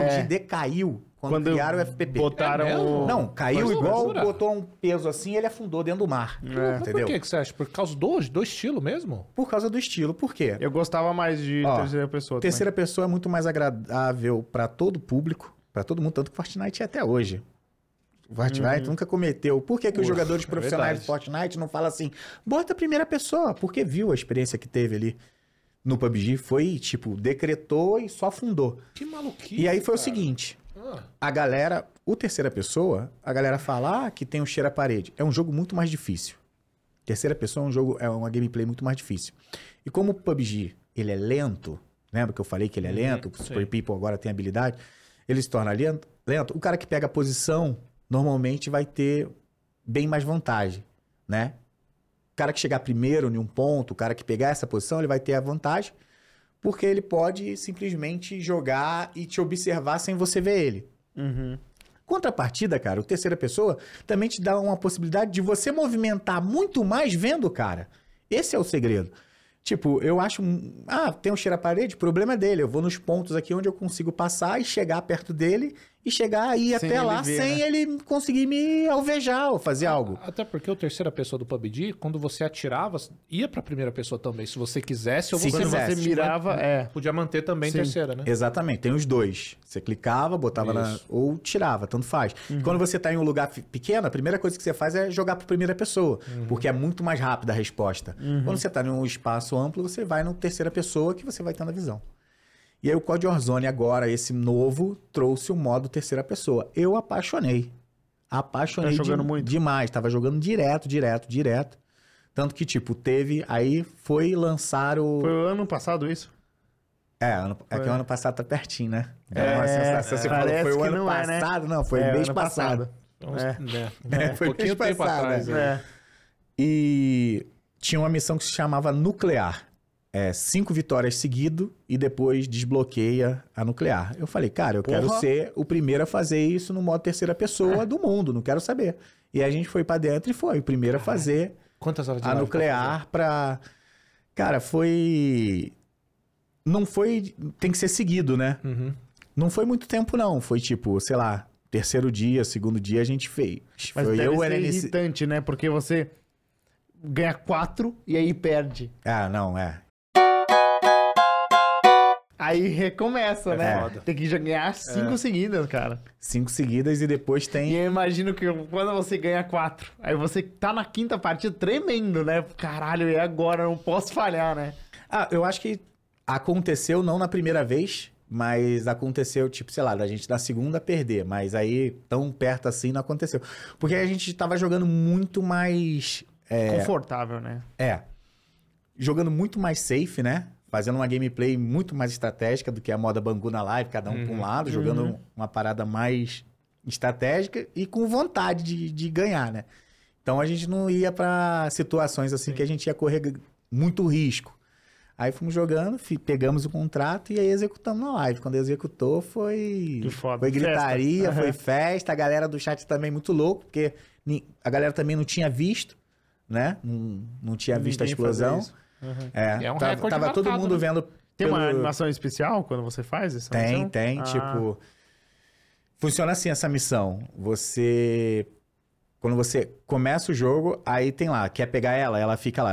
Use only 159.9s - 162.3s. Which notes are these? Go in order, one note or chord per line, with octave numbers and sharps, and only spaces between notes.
F#4 A#4 D5
F#4 B4 D#5 G#5
F#4 B4 D#5 G#5
C5 F5 G#5
C5 F5 G#5
F#4 B4 D5 F#5